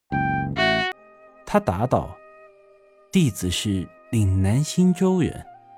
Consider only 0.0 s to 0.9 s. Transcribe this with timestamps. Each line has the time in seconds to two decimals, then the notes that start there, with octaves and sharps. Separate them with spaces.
0.12 F#1 C#2 G5
0.57 A1 A3 F#4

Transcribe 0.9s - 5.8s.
他答道：“弟子是岭南新州人，